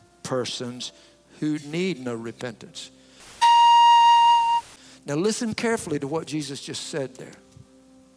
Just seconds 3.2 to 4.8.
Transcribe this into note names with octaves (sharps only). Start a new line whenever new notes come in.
A#5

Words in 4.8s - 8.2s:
Now, listen carefully to what Jesus just said there.